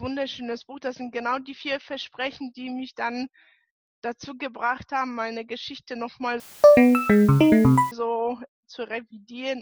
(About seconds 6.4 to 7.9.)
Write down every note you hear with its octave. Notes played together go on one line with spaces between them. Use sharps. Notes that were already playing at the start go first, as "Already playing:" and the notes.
D5
B3
E6
G#3
C#3
D#4
A3
C3
B5